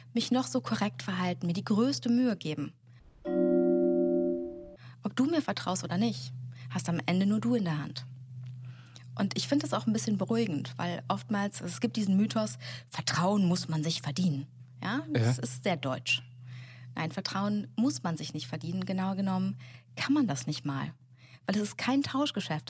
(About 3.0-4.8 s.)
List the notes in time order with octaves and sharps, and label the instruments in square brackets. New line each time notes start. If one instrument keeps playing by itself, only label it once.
[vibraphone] F#3 C4 D#4 F4 D5